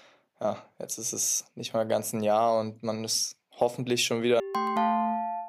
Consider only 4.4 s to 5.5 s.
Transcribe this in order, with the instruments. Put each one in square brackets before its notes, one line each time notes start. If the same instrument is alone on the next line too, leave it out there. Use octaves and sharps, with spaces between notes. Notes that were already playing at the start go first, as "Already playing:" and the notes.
Already playing: [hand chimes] G4
A3 G5 C6
C6
A3 F5 A5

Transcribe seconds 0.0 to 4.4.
ja, jetzt ist es nicht mal ganz ein Jahr und man ist hoffentlich schon wieder